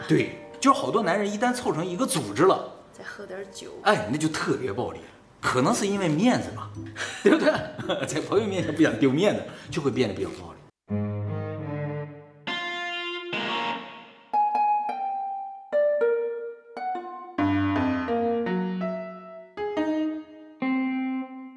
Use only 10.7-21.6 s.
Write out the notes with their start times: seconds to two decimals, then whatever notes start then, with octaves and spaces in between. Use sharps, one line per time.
10.90 G#2
11.26 D#3
11.62 D3
12.48 F4
13.34 G#3 A#3
13.48 A#3 C#4
14.33 G#5
14.55 G#5
14.89 G5
15.72 D5
16.01 A#4
16.77 F#5
16.95 F4
17.38 G2
17.76 F2
18.08 A#3
18.46 F#3
18.81 E5
19.57 G#4
19.77 D#4
20.62 C4